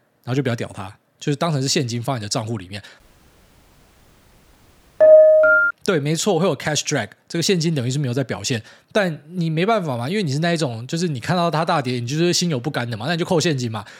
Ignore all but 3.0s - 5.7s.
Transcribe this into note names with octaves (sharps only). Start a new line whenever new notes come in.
D#5
F6